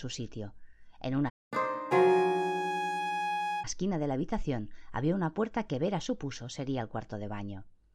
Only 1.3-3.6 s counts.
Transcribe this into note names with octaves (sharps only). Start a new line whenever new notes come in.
D4 D#4 C5
F3 F#3 A#4 G#5